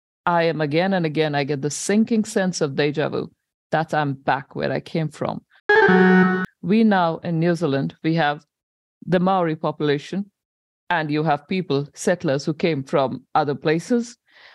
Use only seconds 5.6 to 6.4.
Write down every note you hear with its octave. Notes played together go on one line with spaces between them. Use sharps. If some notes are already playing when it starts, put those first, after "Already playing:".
G#4
A4
G4
F#3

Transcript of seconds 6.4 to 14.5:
we now in New Zealand, we have the Maori population, and you have people, settlers who came from other places.